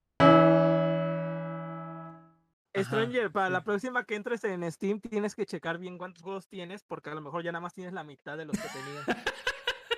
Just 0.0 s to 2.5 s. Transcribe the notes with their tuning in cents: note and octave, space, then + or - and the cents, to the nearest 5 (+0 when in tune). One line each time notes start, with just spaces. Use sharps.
E3 +0 C#4 +35 E4 -25